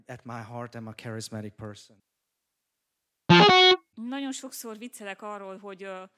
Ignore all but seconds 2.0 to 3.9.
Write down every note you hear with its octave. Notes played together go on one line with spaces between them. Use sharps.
F3
G#4
F#4